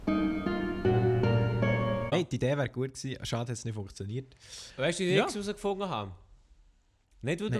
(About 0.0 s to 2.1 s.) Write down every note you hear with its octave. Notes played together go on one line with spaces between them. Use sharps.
A#3 D#4
A#3 F4
A#2 F#4
A#2 A#4
A#3 C#5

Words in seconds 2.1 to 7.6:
Nein, die Idee wäre gut gewesen. Schade, dass es nicht funktioniert. Weißt du, wie ich Ja. nichts herausgefunden habe? Nicht, weil der.